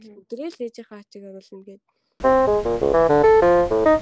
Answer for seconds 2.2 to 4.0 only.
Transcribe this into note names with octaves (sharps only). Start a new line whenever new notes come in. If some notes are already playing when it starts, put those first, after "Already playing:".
C4
G#3
A#2
C#2
E3
D3
A4
F3
A2
D#4